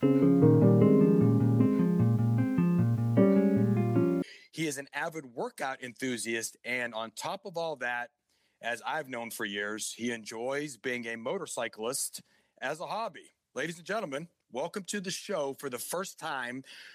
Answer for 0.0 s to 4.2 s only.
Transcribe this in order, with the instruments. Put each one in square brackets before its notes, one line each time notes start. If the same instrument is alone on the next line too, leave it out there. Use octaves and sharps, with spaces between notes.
[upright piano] C#3 [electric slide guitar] C4
[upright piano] C#3 [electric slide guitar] F3
[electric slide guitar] A#2 [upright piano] D#3
[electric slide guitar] A#2 [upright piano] G3
[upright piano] G#3 [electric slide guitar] C4
[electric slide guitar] F3
A#2
A#2
[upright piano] G#3 [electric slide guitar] C4
[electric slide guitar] F3
A#2
A#2
C4
F3
A#2
A#2
[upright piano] G3 [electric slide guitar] C#4
[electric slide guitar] G#3
A#2
F4
[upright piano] F3 [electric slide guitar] C#4